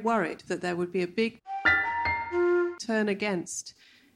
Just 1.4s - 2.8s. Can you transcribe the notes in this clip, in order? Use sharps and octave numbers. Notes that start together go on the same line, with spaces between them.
G5
F6 A6 B6
A#5
C7
F4